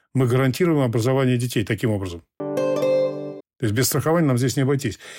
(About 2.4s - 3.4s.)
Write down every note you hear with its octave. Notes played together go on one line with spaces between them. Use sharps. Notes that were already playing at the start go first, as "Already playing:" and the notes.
Already playing: D3 G3 D4
C5
D5
C5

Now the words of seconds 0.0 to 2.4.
Мы гарантируем образование детей таким образом.